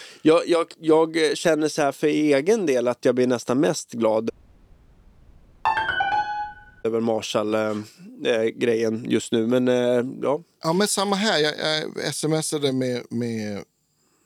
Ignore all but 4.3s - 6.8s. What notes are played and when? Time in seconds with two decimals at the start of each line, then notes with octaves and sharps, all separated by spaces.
5.65 A5
5.77 G6
5.89 F#6
6.00 G5
6.12 G#5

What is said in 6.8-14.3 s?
över Marshall-grejen just nu. Men eh, ja, Ja, men samma här. Jag, jag smsade med, med,